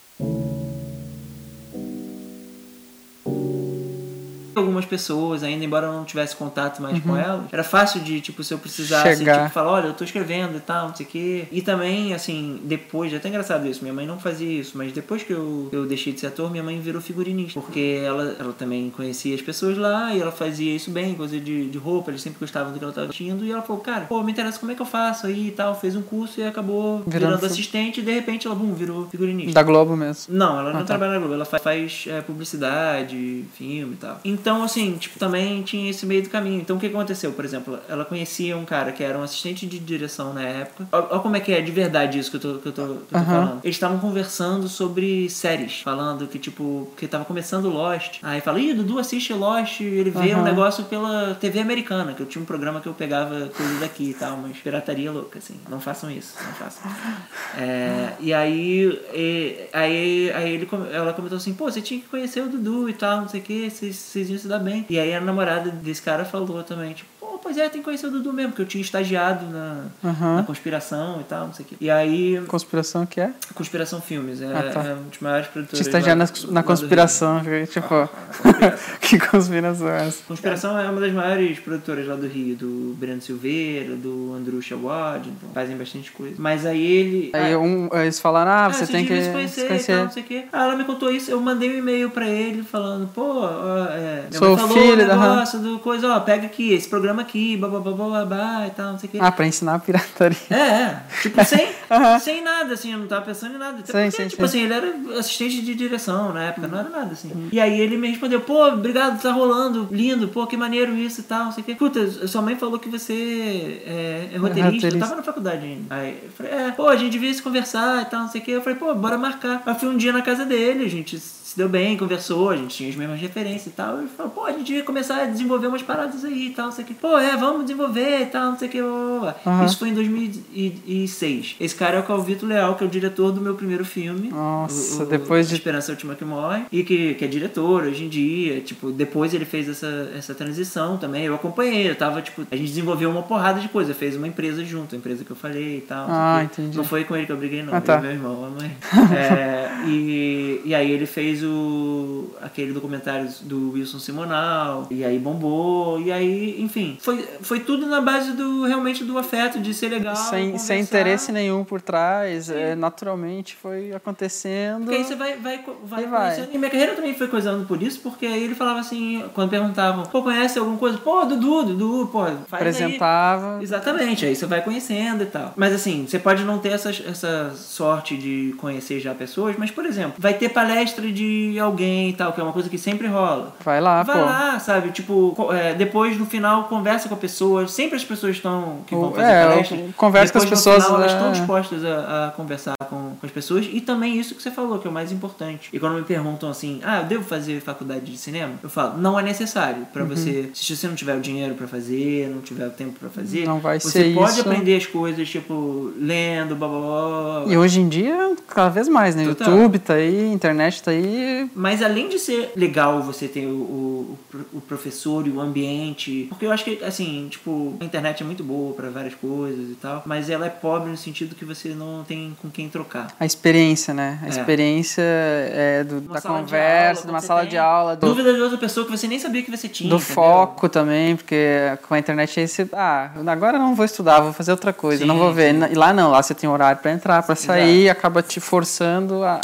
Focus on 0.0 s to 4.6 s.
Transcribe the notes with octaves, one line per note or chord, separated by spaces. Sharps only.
D#2 C#3 E3 A3
G3 B3 D#4
C#3 F#3 A#3 D4 G4